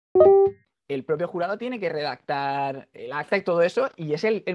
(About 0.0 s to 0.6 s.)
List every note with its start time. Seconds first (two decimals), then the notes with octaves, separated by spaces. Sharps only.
0.15 F#4
0.20 D#5
0.25 G4